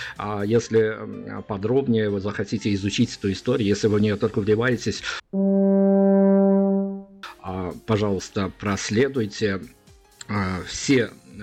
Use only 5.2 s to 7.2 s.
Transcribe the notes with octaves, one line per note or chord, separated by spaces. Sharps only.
G3